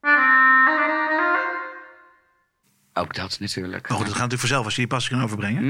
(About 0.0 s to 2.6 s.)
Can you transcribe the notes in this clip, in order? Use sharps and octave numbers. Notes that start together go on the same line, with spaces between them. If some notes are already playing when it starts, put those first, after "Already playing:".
D4
C4
D#4
D4
D#4
D#4
F4
C5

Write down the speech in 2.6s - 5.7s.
Ook dat natuurlijk. Maar goed, dat gaat natuurlijk vanzelf als je die passie kan overbrengen.